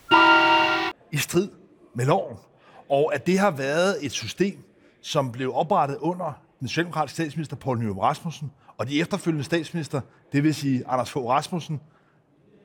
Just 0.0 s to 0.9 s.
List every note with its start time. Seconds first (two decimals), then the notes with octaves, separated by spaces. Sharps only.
0.12 E4 F#4 G4 D#5 A#5 B5 D6 F6